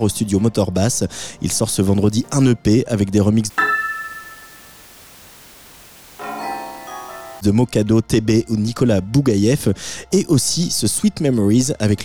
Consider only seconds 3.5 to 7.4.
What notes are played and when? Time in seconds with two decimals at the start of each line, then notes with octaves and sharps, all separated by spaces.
3.58 E6 A6
6.19 D#3 F3 A3 C#4 D4
6.39 A3 C4 E4 A#5 A6 B6
6.87 F#4 G#5 D#6
7.08 E5 A5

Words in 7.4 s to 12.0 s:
de Mokado, TB ou Nicolas Bougaïev et aussi ce Sweet Memories avec